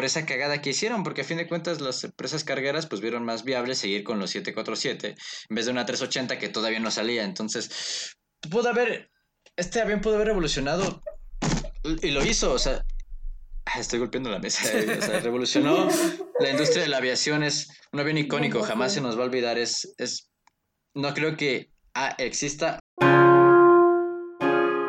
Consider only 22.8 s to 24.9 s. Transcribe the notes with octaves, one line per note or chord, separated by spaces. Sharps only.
C#3 F3 C#4 F4
F3 C#4 F4 G#4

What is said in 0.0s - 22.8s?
esa cagada que hicieron, porque a fin de cuentas las empresas cargueras pues vieron más viable seguir con los 747 en vez de una 380 que todavía no salía, entonces pudo haber este avión pudo haber evolucionado y lo hizo, o sea, estoy golpeando la mesa. Eh, o sea, revolucionó la industria de la aviación. Es un avión icónico, jamás se nos va a olvidar. Es, es, no creo que ah, exista